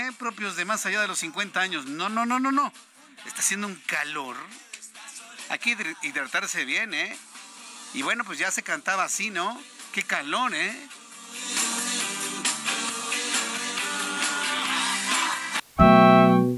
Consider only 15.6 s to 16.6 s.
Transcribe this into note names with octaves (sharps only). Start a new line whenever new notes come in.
B2 F#3 A3 E5 G5 C#6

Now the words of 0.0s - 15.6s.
¿eh? propios de más allá de los 50 años. No, no, no, no, no. Está haciendo un calor hay que hidratarse bien, ¿eh? Y bueno, pues ya se cantaba así, ¿no? Qué calor, ¿eh?